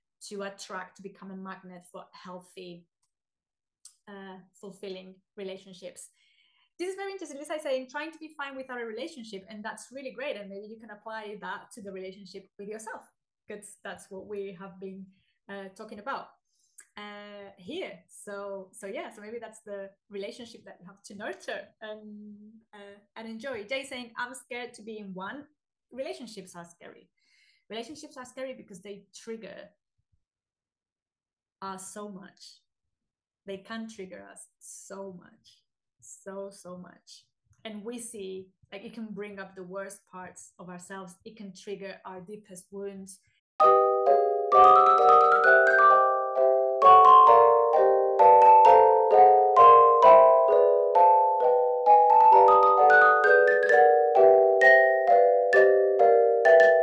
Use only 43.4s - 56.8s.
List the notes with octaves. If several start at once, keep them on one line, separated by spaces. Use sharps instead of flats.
G4 B4 D#5 G5 D#6
G#4 C#5 F5
G4 C5 D#5 F#5 D6
D#6
E6
E6
A#4 D5 F#5 E6
D#6
E6
F6
G4 C5 E5 G5 F#6
G6
D6
C5 D#5 G5
G4 C5 E5 G5
A4 C#5 F#5 C#6
C6
A#4 D5 F5 A#5
G4 C5 D#5 G5
B4 D5 F5 A5
A5
A4 C5 F5 A#5
G#4 C5 D#5 F#5
A#4 D5 F5 C6
C5 E5 G5 B5
G#4 B4 D5
C5 F5 A5
B4 D#5 G5
B4 D#5 G5 G#5
A5
A5
G4 B4 D5 F5 A#5
D#6
D#6
A4 D5 F#5
F#6
D#6
G#4 B4 D5 G6
A6
G#6
A#4 D5 F#5 A6
G4 B4 E5 G5
C5 E5 G5 A#6
B4 D5 F5
G4 C5 D#5 A6
A#4 D5 F5
B4 E5 G5 A6
A6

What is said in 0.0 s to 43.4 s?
to attract to become a magnet for healthy uh, fulfilling relationships this is very interesting as i say trying to be fine with our relationship and that's really great and maybe you can apply that to the relationship with yourself because that's what we have been uh, talking about uh, here. So so yeah, so maybe that's the relationship that you have to nurture and uh, and enjoy. Jay saying, "I'm scared to be in one." Relationships are scary. Relationships are scary because they trigger us so much. They can trigger us so much, so so much, and we see like it can bring up the worst parts of ourselves. It can trigger our deepest wounds.